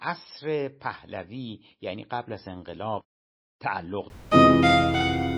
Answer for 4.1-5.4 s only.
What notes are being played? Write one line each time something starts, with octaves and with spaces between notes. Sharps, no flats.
F2 C3 E3 G#3 D#5
F5
F#5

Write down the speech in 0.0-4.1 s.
عصر پهلوی یعنی قبل از انقلاب تعلق